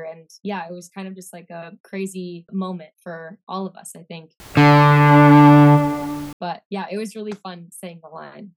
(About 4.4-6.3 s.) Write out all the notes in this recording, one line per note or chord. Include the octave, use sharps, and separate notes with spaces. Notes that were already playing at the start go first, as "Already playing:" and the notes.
D3 D4